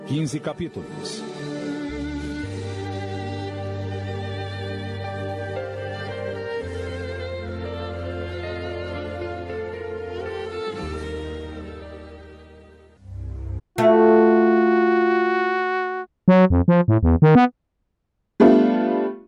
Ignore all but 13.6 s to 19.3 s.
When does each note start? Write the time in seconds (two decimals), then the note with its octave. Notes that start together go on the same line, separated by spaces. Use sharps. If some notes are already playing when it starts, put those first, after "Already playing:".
13.78 A3 F4 F#4
16.28 F#3
16.50 F2
16.68 F3
16.88 A2
17.03 E2
17.22 D#3
17.35 B3
18.40 G3 A3 B3 D4 F4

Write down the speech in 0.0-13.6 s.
15 capítulos.